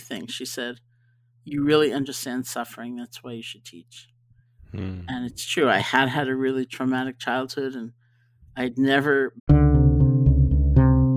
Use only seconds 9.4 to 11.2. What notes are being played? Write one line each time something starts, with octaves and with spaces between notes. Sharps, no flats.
C#2 D3
C3
C3
C#2
C#2
C3